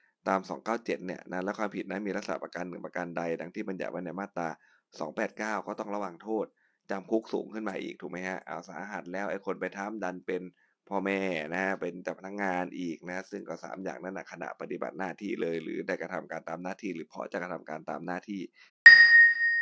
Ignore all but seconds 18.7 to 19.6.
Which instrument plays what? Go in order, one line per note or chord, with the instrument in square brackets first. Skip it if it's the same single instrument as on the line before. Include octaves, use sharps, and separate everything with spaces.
[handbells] A#6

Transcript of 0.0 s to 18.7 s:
ตาม 297 เนี่ยนะและความผิดนั้นมีลักษณะประการหนึ่งประการใด ดังที่บัญญัติไว้ในมาตรา 289 ก็ต้องระวังโทษ จำคุกสูงขึ้นมาอีกถูกไหมฮะเอาสาหัสแล้วไอ้คนไปทำดันเป็นพ่อแม่นะฮะเป็นเจ้าพนักงงานอีกนะซึ่งก็สามอย่างนั้นนะขณะปฏิบัติหน้าที่เลย หรือได้กระทำการตามหน้าที่ หรือเพอจะกระทำการตามหน้าที่